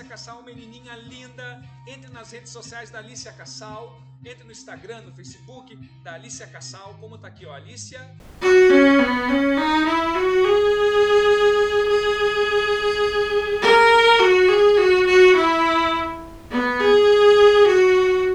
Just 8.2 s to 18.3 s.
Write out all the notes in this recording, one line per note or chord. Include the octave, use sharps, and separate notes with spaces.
F#4
C#4
B3
C#4
D#4
E4
F#4
G#4
G#4
A#4
F#4
G#4
F#4
F#4
E4
B3
G#4
F#4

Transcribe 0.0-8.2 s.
Cassal, menininha linda. Entre nas redes sociais da Alicia Cassal. Entre no Instagram, no Facebook da Alicia Cassal. Como tá aqui, ó, Alicia